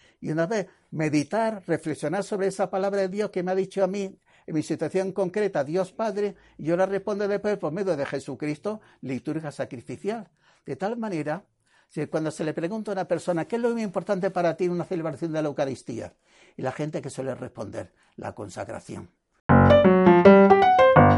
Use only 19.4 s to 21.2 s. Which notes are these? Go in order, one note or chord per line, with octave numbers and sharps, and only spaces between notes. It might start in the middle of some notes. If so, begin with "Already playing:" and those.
F#1
D5
F#3
F3
G3
G4
F#5
C5
G1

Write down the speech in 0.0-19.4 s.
y una vez meditar, reflexionar sobre esa palabra de Dios que me ha dicho a mí en mi situación concreta, Dios Padre, y yo la respondo después por medio de Jesucristo, liturgia sacrificial. De tal manera, si cuando se le pregunta a una persona, ¿qué es lo más importante para ti en una celebración de la Eucaristía? Y la gente que suele responder, la consagración.